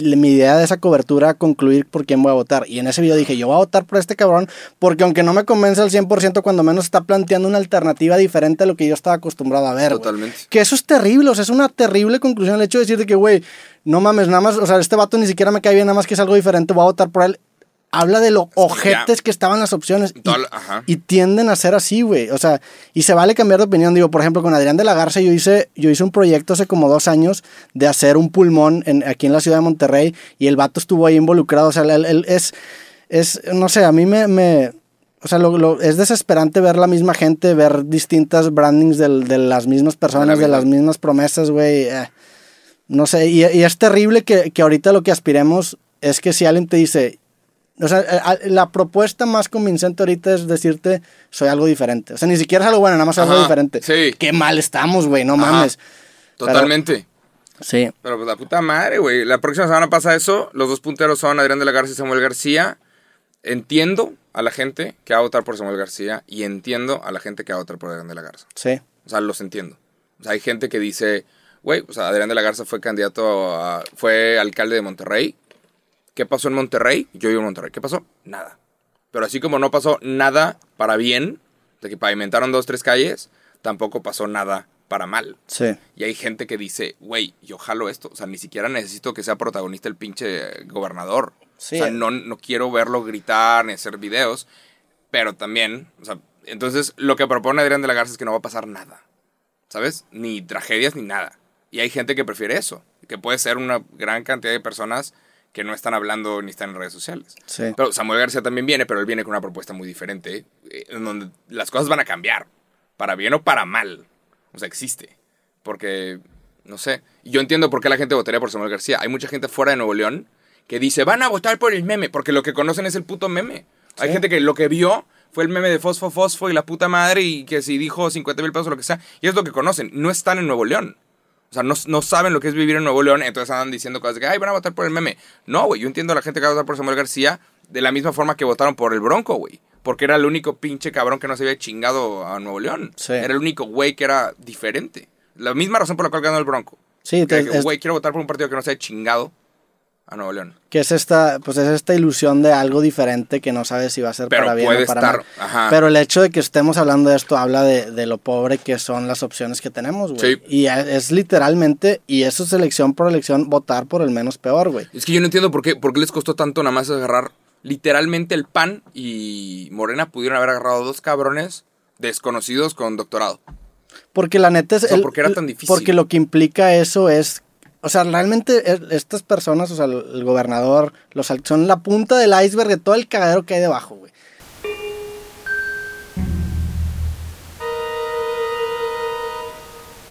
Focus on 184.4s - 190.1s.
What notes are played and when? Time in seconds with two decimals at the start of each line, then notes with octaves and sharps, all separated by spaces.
184.64 G#4
185.46 G6
186.17 D#1 E2 F#3
187.60 A#4 B4 D#5 A#5